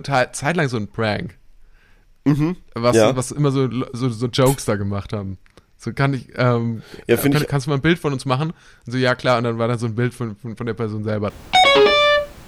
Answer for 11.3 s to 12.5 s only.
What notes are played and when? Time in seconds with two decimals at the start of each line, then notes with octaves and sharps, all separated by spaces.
11.55 F#5
11.65 C#5
11.76 G#4
11.86 D5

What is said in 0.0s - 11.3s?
zeitlang so ein Prank. Was, ja. was immer so, so, so Jokes da gemacht haben. So kann ich, ähm, Ja, kann, ich- kannst du mal ein Bild von uns machen? Und so, ja klar, und dann war da so ein Bild von, von, von der Person selber